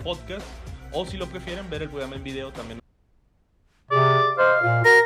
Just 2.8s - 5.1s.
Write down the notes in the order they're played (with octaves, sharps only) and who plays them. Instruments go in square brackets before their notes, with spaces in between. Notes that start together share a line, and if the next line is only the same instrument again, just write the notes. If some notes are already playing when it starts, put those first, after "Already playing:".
[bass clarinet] C3 [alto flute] G#4 [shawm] D5
[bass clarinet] C5 [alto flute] D#5 [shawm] F5
[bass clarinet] A#2 [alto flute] F4
[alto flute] F#4 [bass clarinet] A#4 [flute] A#6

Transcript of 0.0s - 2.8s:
podcast o si lo prefieren ver el programa en video también